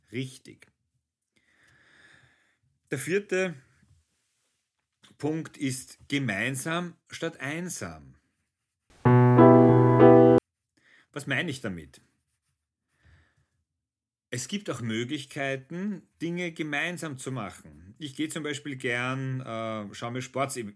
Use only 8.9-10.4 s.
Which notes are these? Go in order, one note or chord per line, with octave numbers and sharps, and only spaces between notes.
B2
B3 E4 G4
B2
B3 E4 G4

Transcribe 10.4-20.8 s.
Was meine ich damit? Es gibt auch Möglichkeiten, Dinge gemeinsam zu machen. Ich gehe zum Beispiel gern, äh, schaue mir Sport,